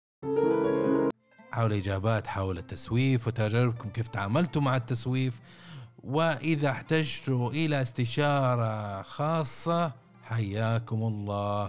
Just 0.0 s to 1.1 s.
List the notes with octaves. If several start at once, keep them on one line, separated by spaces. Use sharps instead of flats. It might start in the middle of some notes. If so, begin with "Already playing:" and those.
C#3 A4
A#4
E3 G#3 C#4
B4
C#3 C#5
C5
E3 G#3 C#4 B4
A#4